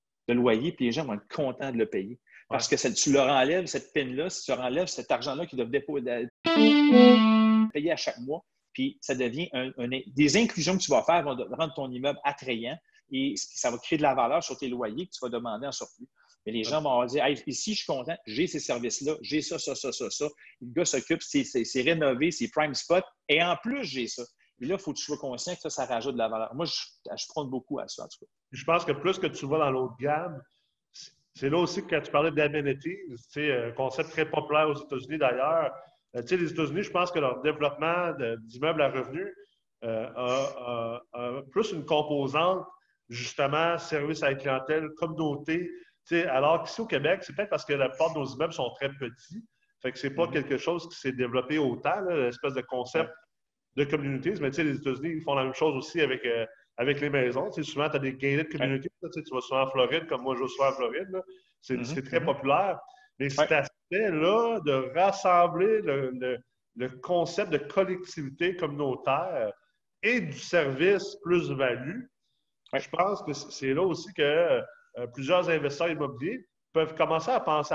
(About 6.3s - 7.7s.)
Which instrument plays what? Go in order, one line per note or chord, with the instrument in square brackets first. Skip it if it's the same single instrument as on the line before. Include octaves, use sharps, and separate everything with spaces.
[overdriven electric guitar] E4
[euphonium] A3 [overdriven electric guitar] D4
[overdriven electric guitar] A3 [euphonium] B3